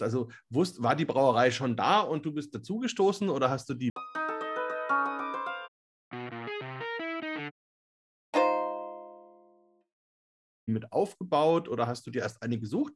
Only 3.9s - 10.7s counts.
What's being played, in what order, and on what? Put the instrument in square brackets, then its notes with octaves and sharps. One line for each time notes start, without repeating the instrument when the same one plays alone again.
[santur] D#6
D#4
A4
D#5
B4
D#5
C#4
D#6
D6
C5
F5
[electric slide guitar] B2
A#2
G#4
C3
A#4
E4
D#4
D3
[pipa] G#3 D#4 F4 C5